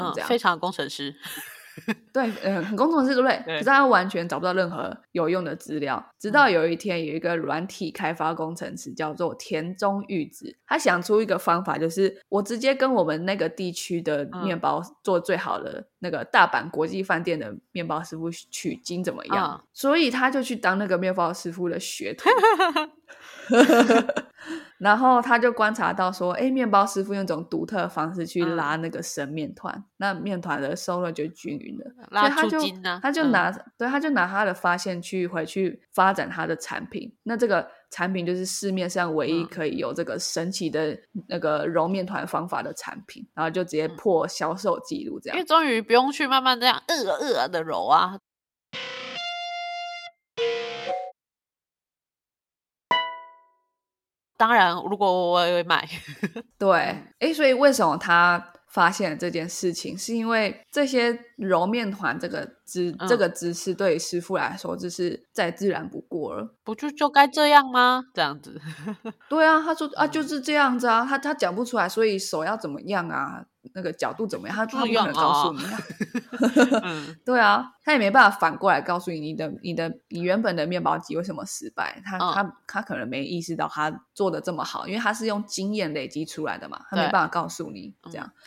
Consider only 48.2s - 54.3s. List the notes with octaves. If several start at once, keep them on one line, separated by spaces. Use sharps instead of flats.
C4 B4
F5
F4 A#4 B4
C5 C#5 F#5
B5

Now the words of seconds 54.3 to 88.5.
当然，如果我也会买，对，哎，所以为什么他发现了这件事情？是因为这些揉面团这个姿、嗯这个姿势对师傅来说，就是再自然不过了。不就就该这样吗？这样子，对啊，他说啊嗯就是这样子啊，他他讲不出来，所以手要怎么样啊，那个角度怎么样，他他不可能告诉啊你啊。嗯对啊，他也没办法反过来告诉你，你的你的你原本的面包机为什么失败？他、嗯他他可能没意识到他做的这么好，因为他是用经验累积出来的嘛，他没办法告诉你嗯这样。